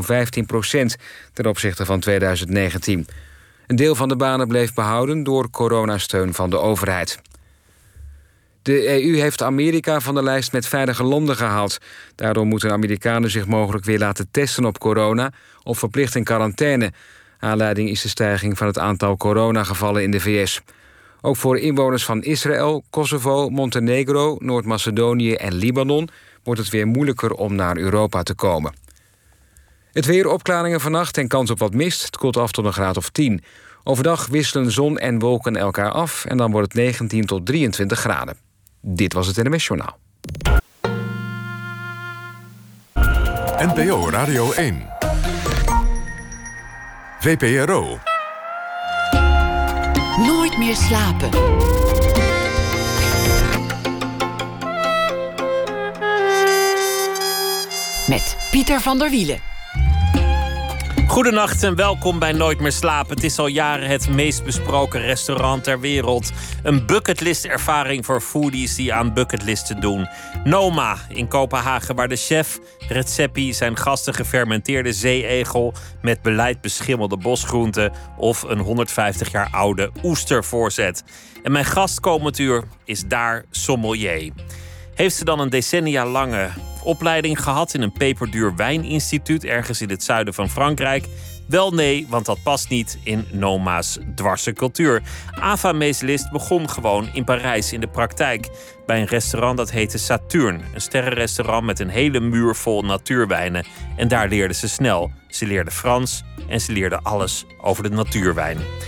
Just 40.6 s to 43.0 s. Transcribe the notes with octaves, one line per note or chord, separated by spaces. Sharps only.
A#2 F#3 G#3 F4 A#4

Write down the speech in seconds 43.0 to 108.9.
NPO Radio 1. VPRO. Nooit meer slapen. Met Pieter van der Wielen. Goedenacht en welkom bij Nooit meer slapen. Het is al jaren het meest besproken restaurant ter wereld. Een bucketlist-ervaring voor foodies die aan bucketlisten doen. Noma in Kopenhagen, waar de chef Recepi zijn gasten gefermenteerde zeeegel met beleid beschimmelde bosgroenten of een 150 jaar oude oester voorzet. En mijn gast komend uur is daar sommelier. Heeft ze dan een decennia lange opleiding gehad in een peperduur wijninstituut ergens in het zuiden van Frankrijk? Wel nee, want dat past niet in Noma's dwarse cultuur. Ava Meeslist begon gewoon in Parijs in de praktijk. Bij een restaurant dat heette Saturn. Een sterrenrestaurant met een hele muur vol natuurwijnen. En daar leerde ze snel. Ze leerde Frans en ze leerde alles over de natuurwijn.